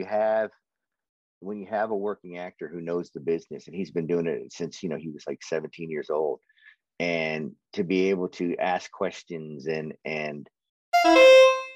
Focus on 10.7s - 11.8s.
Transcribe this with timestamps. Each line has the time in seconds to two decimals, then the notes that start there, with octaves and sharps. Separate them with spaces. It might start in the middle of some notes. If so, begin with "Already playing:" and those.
10.93 F5
11.04 E4
11.15 C5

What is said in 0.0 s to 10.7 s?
have when you have a working actor who knows the business and he's been doing it since you know he was like 17 years old and to be able to ask questions and and